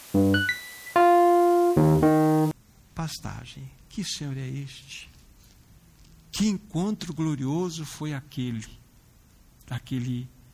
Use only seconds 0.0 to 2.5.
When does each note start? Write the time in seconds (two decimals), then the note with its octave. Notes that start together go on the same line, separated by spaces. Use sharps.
0.14 G2
0.34 F#6
0.49 B6
0.96 F4
1.77 D#2
2.03 D#3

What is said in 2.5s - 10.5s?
pastagem. Que Senhor é este? Que encontro glorioso foi aquele, aquele